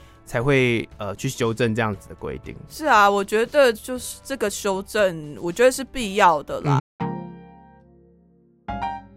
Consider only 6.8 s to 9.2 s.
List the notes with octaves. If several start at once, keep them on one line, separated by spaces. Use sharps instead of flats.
C#2 C#3 F3 A#3 G5 A#5
A#1 G#2 G3 C#4 F5 G#5
G5 A#5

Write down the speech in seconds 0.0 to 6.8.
才会呃去修正这样子的规定。是啊，我觉得就是这个修正，我觉得是必要的啦。